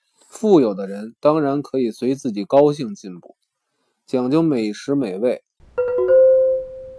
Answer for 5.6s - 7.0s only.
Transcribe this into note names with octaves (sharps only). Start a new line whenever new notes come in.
B4
B4
F#4
C5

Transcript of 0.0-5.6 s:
富有的人当然可以随自己高兴进补，讲究美食美味